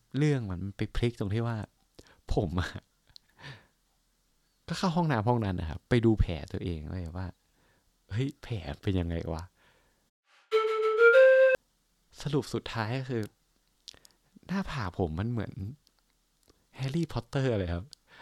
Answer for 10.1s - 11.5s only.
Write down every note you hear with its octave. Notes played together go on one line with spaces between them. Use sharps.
A4
A4
A4
A#4
C5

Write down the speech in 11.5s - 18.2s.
สรุปสุดท้ายก็คือหน้าผากผมมันเหมือนแฮร์รี่พอตเตอร์เลยครับ